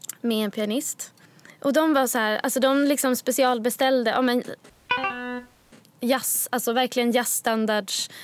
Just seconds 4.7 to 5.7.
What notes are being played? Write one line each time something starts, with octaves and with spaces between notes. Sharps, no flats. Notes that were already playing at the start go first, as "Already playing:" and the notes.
B4
C4
G4
B3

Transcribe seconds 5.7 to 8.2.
jazz, alltså verkligen jazzstandards